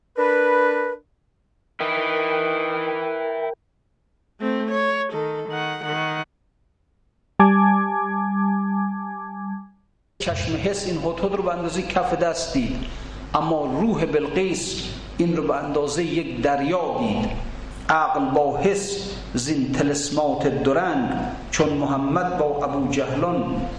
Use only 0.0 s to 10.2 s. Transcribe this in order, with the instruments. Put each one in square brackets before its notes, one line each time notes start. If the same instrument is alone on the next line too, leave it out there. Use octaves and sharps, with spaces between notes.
[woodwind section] D4 A#4 B4
[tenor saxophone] D#3 [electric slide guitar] E4 B4 [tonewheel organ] A#4 G5
[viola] A3 C4
C#5
D#3 A4
D#3 F#5
D#3 F#5
[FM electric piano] G3 G#5 A5 D6 G#6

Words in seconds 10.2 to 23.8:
چشم حس این هدهد رو به اندازه کف دست دید. اما روح بلقیس این رو به اندازه یک دریا دید. عقل با حس زین تلسمات درنگ چون محمد با ابو جهلان